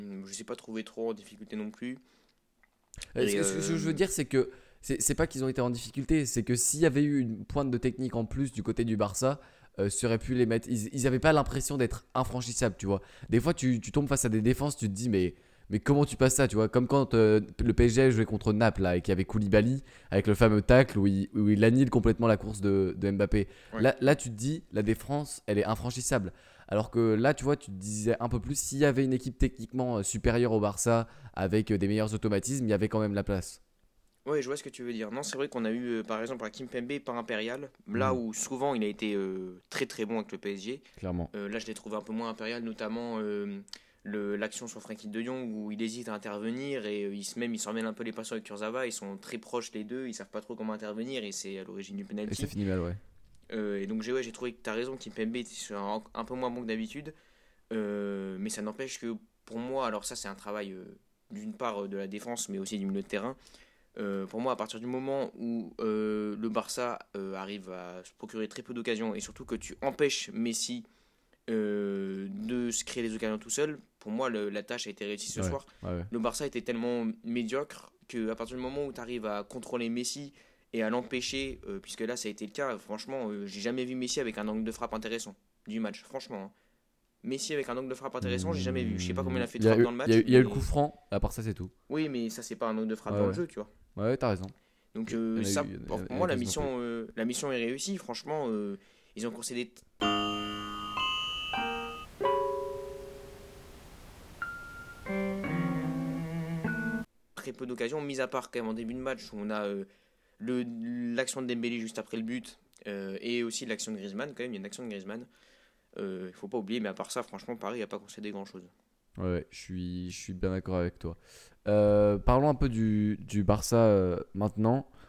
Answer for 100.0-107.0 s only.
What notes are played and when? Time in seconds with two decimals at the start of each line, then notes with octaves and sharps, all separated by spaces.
100.01 G#2 F5 D#6 F7 G7
100.97 C6 E7 F#7
101.53 A#3 G5
102.21 G4 G#4 C#5 B5
104.42 F6
105.06 G3 C5
105.44 D#3 F3 C4 C#4 C#5
105.79 E3
106.64 A3 A#3 F#6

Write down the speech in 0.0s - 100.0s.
je ne sais pas trouver trop en difficulté non plus. ce, que, je veux dire, c'est que c'est pas qu'ils ont été en difficulté, c'est que s'il y avait eu une pointe de technique en plus du côté du Barça, euh, serait pu les mettre. Ils n'avaient pas l'impression d'être infranchissables, tu vois. Des fois, tu, tu, tombes face à des défenses, tu te dis, mais, mais comment tu passes ça, tu vois? Comme quand euh, le PSG jouait contre Naples, là, et qu'il y avait Koulibaly, avec le fameux tacle où il, où il annule complètement la course de, de Mbappé. Là, là, tu te dis, la défense, elle est infranchissable. Alors que là, tu vois, tu te disais un peu plus, s'il y avait une équipe techniquement euh, supérieure au Barça, avec des meilleurs automatismes, il y avait quand même la place. Ouais, je vois ce que tu veux dire. Non, c'est vrai qu'on a eu, euh, par exemple, un Kimpembe par Impérial, là mm. où souvent il a été euh, très très bon avec le PSG. Clairement. Euh, là, je l'ai trouvé un peu moins impérial, notamment l'action sur Frankie de Jong où il hésite à intervenir et il se même il un peu les passions avec Kurzawa. Ils sont très proches les deux, ils savent pas trop comment intervenir et c'est à l'origine du penalty. Et ça finit mal, ouais. et donc j'ai ouais, trouvé que tu as raison, Kimpembe était un, un, peu moins bon que d'habitude. mais ça n'empêche que pour moi, alors ça c'est un travail d'une part de la défense mais aussi du milieu de terrain. Euh, pour moi, à partir du moment où euh, le Barça euh, arrive à se procurer très peu d'occasions et surtout que tu empêches Messi de se créer des occasions tout seul, pour moi, la tâche a été réussie ce soir. Le Barça était tellement médiocre qu'à partir du moment où tu arrives à contrôler Messi et à l'empêcher, puisque là, ça a été le cas, franchement, j'ai jamais vu Messi avec un angle de frappe intéressant du match, franchement. Hein. Messi avec un angle de frappe intéressant, j'ai jamais vu. Je sais pas combien il a fait de frappe dans le match. Il y a eu le coup franc, à part ça, c'est tout. Oui, mais ça, c'est pas un angle de frappe dans le jeu, tu vois. Ouais, t'as raison. Donc, euh, ça, pour moi, la mission, euh, la mission est réussie. Franchement, euh, ils ont concédé